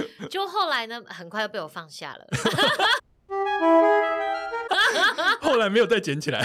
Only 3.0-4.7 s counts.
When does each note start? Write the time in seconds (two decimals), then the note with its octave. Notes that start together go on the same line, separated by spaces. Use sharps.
3.31 G4
3.46 G#5
3.61 E4
3.81 G#4
4.02 E5
4.19 G5
4.34 F6
4.52 A#4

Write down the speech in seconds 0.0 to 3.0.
就后来呢，很快又被我放下了。